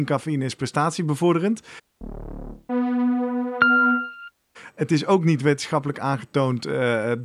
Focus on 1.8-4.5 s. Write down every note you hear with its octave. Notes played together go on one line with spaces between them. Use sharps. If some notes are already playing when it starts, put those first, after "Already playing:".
D1
B3
F6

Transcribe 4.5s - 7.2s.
Het is ook niet wetenschappelijk aangetoond uh,